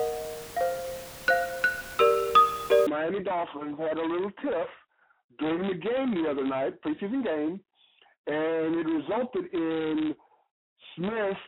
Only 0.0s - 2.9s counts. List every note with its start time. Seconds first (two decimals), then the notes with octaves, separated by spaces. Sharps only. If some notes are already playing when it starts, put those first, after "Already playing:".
Already playing: A#4 D#5 F#5
0.56 C5 F5
1.28 C5 F5 F#6
1.64 F#6
1.99 G4 A#4 D5 E6
2.35 D#6
2.70 G4 A#4 D5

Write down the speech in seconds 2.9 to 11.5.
Miami Dolphins, had a little tiff during the game the other night, preseason game, and it resulted in Smith